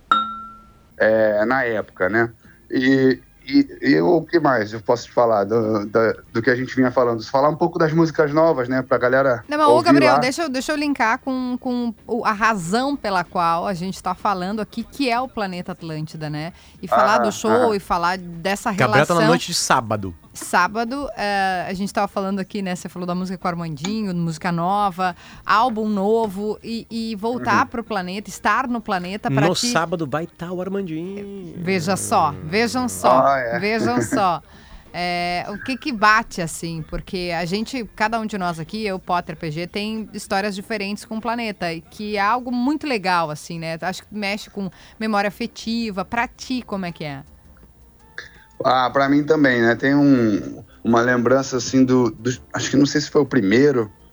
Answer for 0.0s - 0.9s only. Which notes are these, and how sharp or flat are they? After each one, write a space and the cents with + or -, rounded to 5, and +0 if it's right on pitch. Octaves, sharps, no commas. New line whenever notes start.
E6 +45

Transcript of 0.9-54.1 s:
é, na época, né? E, e, e, o que mais eu posso te falar do, do, do, que a gente vinha falando? Falar um pouco das músicas novas, né? Pra galera. Não, mas, ô, Gabriel, deixa eu, deixa eu linkar com, com a razão pela qual a gente tá falando aqui, que é o Planeta Atlântida, né? E falar ah, do show ah. e falar dessa relação. Gabriel tá na noite de sábado sábado, uh, a gente estava falando aqui, né? Você falou da música com o Armandinho, música nova, álbum novo e, e voltar uhum. para o planeta, estar no planeta para No que... sábado vai estar tá o Armandinho. Veja só, vejam só, ah, é. vejam só. É, o que que bate assim? Porque a gente, cada um de nós aqui, eu, Potter, PG, tem histórias diferentes com o planeta, e que é algo muito legal, assim, né? Acho que mexe com memória afetiva. Pra ti, como é que é? Ah, pra mim também, né? Tem um, uma lembrança assim do, do- Acho que não sei se foi o primeiro,